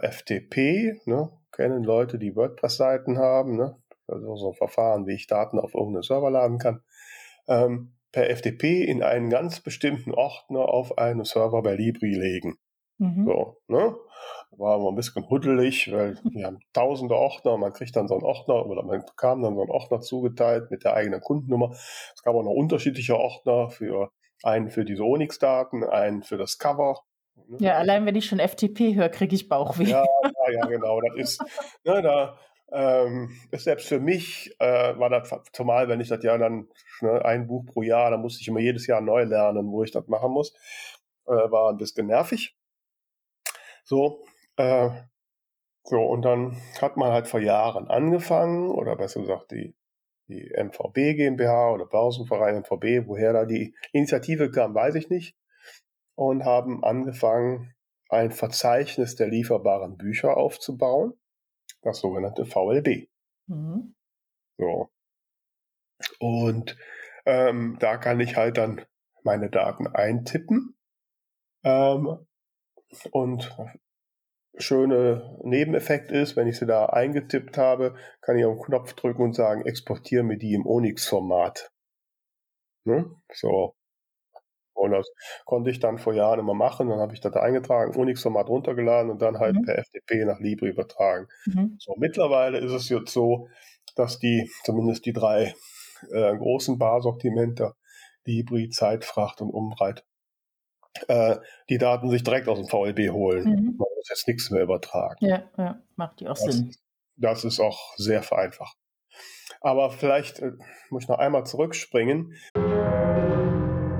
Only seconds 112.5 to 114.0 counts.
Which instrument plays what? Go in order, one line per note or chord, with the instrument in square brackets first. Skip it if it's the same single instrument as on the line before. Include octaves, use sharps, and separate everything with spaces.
[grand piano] F2 [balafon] G#4
[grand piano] G#3
F#1
F3
[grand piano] D#2 [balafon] F#4
[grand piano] F1 [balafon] F#4
[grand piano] F1
D#3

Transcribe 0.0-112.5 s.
FTP, ne, kennen Leute, die WordPress-Seiten haben, ne, also so ein Verfahren, wie ich Daten auf irgendeinen Server laden kann, ähm, per FTP in einen ganz bestimmten Ordner auf einen Server bei Libri legen. Mhm. So, ne? War immer ein bisschen huddelig, weil wir haben tausende Ordner, man kriegt dann so einen Ordner oder man bekam dann so einen Ordner zugeteilt mit der eigenen Kundennummer. Es gab auch noch unterschiedliche Ordner für einen für diese Onyx-Daten, einen für das Cover. ne? Ja, allein wenn ich schon FTP höre, kriege ich Bauchweh. Ja, ja, ja, genau. Das ist, ne, da ähm, selbst für mich äh, war das zumal, wenn ich das ja dann ne, ein Buch pro Jahr, da musste ich immer jedes Jahr neu lernen, wo ich das machen muss, äh, war ein bisschen nervig. So, äh, so und dann hat man halt vor Jahren angefangen oder besser gesagt die die MVB GmbH oder Börsenverein MVB, woher da die Initiative kam, weiß ich nicht, und haben angefangen ein Verzeichnis der lieferbaren Bücher aufzubauen, das sogenannte VLB. Mhm. So. Und ähm, da kann ich halt dann meine Daten eintippen. Ähm, und schöne Nebeneffekt ist, wenn ich sie da eingetippt habe, kann ich auf den Knopf drücken und sagen, exportiere mir die im Onyx-Format. Ne? So. Und das konnte ich dann vor Jahren immer machen. Dann habe ich das da eingetragen, Unix-Format runtergeladen und dann halt mhm. per FTP nach Libre übertragen. Mhm. So, mittlerweile ist es jetzt so, dass die, zumindest die drei äh, großen Barsortimenter, Libri, Zeitfracht und Umbreit, äh, die Daten sich direkt aus dem VLB holen. Mhm. Man muss jetzt nichts mehr übertragen. Ja, ja, macht die auch das, Sinn. Das ist auch sehr vereinfacht. Aber vielleicht äh, muss ich noch einmal zurückspringen,